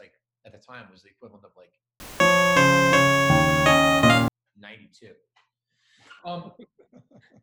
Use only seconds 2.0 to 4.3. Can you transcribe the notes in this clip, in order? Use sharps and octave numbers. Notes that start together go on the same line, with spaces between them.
F3 C#5
C#3 C5
C#3 C#5
D#2
C#4 D#5
A#2 D#5
F5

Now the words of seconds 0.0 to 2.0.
like at the time was the equivalent of like